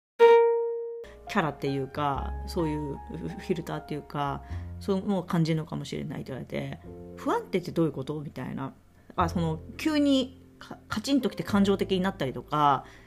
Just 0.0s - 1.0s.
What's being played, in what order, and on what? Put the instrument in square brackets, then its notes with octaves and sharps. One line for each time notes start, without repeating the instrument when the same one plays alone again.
[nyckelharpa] A#4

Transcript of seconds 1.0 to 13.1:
キャラっていうか、そういうフィルターっていうか、そういうのを感じるのかもしれないと言われて、不安定ってどういうこと？みたいな。あその急にカチンときて感情的になったりとか、